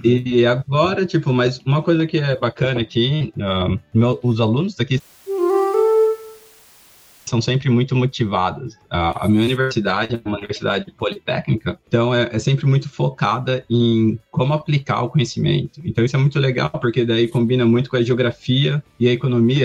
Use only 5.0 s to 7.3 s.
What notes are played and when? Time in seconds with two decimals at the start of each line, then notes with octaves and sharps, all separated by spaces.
5.27 G4
5.38 F4
5.50 G4
5.74 A4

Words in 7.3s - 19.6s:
são sempre muito motivados. Uh, a minha universidade é uma universidade politécnica, então é, é sempre muito focada em como aplicar o conhecimento. Então isso é muito legal, porque daí combina muito com a geografia e a economia.